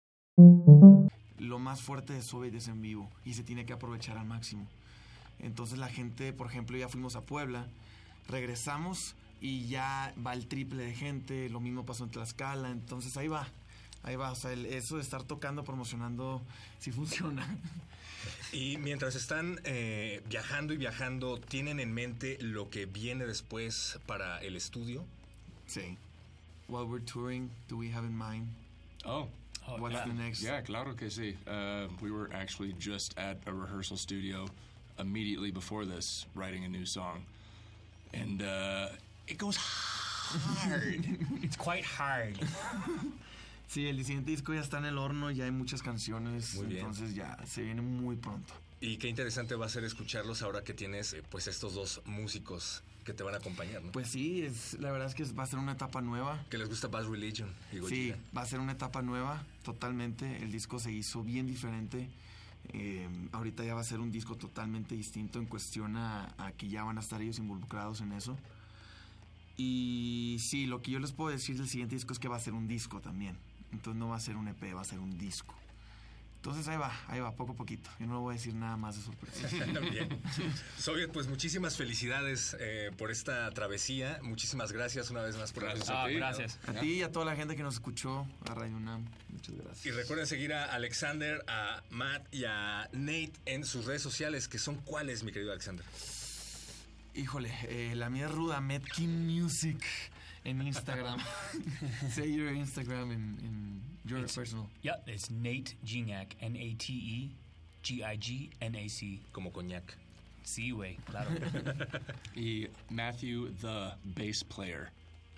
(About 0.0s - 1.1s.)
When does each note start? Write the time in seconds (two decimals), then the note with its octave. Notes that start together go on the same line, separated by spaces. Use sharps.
0.38 F3
0.67 D3
0.82 G3